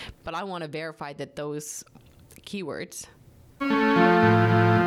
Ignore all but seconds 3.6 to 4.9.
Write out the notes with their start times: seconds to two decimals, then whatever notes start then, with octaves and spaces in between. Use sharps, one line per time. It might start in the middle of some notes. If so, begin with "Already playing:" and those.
Already playing: C#4
3.70 A3
3.96 F3
4.23 A2
4.49 F3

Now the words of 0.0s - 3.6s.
but I want to verify that those keywords